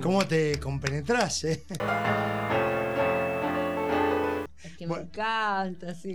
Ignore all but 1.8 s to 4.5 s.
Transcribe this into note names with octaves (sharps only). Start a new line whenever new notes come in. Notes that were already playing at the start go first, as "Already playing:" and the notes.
Already playing: A1 A2 G#3 B4 D5
F5
A1 A2 G#3
F1 F2 F3 A3 C#4
F1 F2 F3 A3 C#4 C#5
F2 F3 A3 D4
C#5
A4
F2 F3 A3 D4 G#4
A4
B4
B4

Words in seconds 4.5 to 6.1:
Es que Bueno, me encanta, sí.